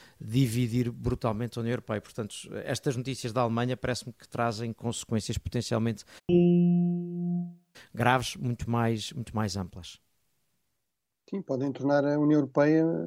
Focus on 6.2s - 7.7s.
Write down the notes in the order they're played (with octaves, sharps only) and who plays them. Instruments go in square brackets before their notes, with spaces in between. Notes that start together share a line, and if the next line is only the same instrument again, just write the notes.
[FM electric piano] F3